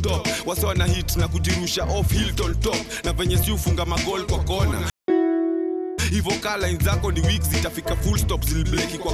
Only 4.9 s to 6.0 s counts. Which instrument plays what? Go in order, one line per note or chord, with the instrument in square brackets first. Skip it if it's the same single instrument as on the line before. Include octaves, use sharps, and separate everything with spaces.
[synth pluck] E4 F#4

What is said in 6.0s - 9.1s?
hivyo line zako ni weak zitafika full stop zilibleki kwa